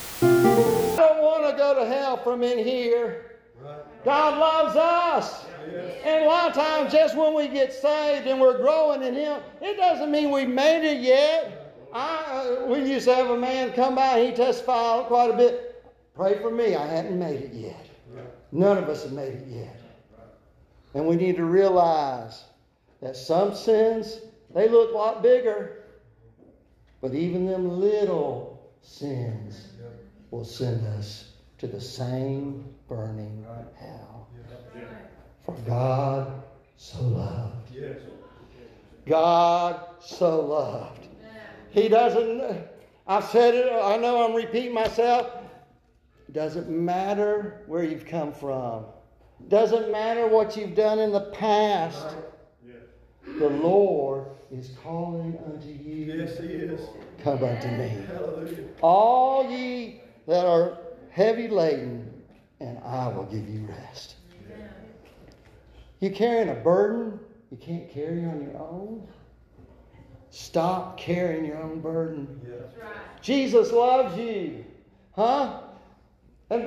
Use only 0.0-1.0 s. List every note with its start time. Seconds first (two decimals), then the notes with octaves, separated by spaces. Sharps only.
0.22 C3 F4
0.44 A#3 G4
0.57 A#4
0.65 F2 A4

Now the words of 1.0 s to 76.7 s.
don't want to go to hell from in here. God loves us. And a lot of times, just when we get saved and we're growing in Him, it doesn't mean we've made it yet. I, uh, we used to have a man come by, he testified quite a bit. Pray for me, I hadn't made it yet. None of us have made it yet. And we need to realize that some sins, they look a lot bigger. But even them little sins will send us to the same burning hell. For God so loved. God so loved. He doesn't, I've said it, I know I'm repeating myself. Doesn't matter where you've come from. Doesn't matter what you've done in the past. The Lord is calling unto you. Yes, He is. Come unto me. Hallelujah. All ye that are heavy laden, and I will give you rest. You're carrying a burden you can't carry on your own? Stop carrying your own burden. Right. Jesus loves you. Huh? That'd